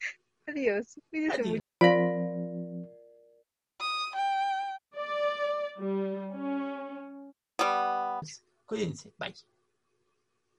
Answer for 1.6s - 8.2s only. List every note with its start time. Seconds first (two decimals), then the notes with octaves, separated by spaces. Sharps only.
1.81 F3 C4 F4 A#4 D5 B5
3.80 D#6
4.15 G5
4.95 D5
5.77 G3
6.34 C#4
7.59 G3 B3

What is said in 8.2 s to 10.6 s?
Adiós, cuídense, bye.